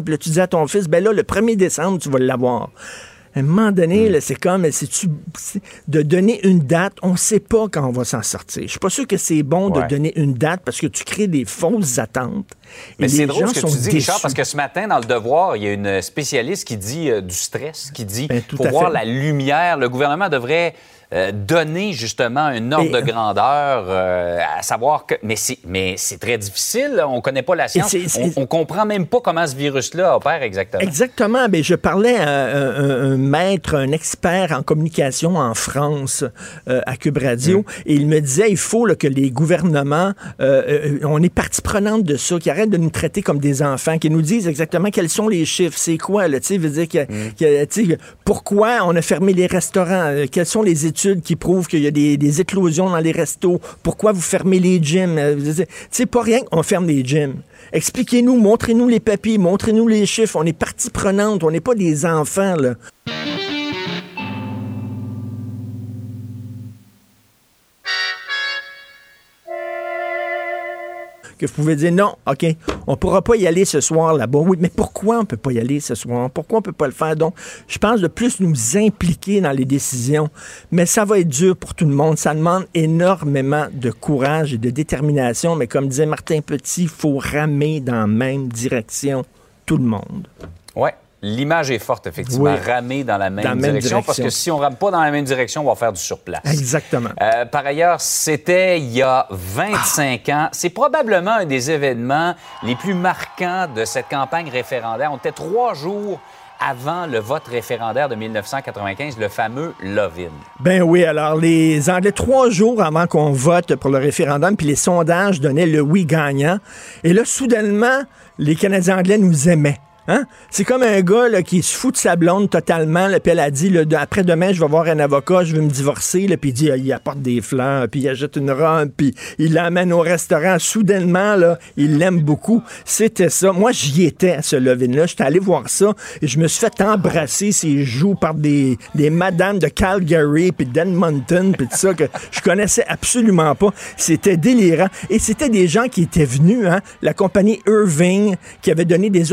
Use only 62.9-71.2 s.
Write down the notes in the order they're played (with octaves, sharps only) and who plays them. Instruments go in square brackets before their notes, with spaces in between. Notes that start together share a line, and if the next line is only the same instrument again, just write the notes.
[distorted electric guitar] A#3 D#4
F3 D4
G4
D4
F#3
F3 G#3
[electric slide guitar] G#2 B2 G3 C4 A5
[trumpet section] G4 A#4 C#5 E5 F#5 A#5
F4 A4 C5 C#5
[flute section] F4 D5 E5 F5